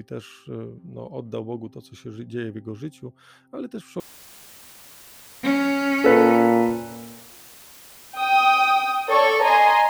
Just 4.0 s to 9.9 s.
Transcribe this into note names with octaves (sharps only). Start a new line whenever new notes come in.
C#4
A#2 A4 B4
G5 D#6
A4 C#5 D5 C#6
D#5 G#5 A#5 C6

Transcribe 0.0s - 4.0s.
też y, no, oddał Bogu to, co się dzieje w jego życiu, ale też przy